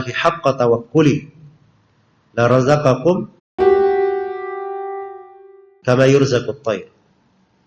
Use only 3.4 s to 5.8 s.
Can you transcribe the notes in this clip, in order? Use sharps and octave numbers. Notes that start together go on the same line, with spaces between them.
F#4 G4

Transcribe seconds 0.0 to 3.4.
haqqa tawakkuli la razaqakum